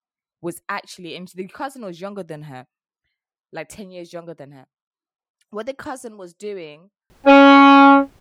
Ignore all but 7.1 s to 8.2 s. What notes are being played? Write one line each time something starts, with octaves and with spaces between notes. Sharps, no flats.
C#4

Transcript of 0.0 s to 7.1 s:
was actually, and the cousin was younger than her, like ten years younger than her. What the cousin was doing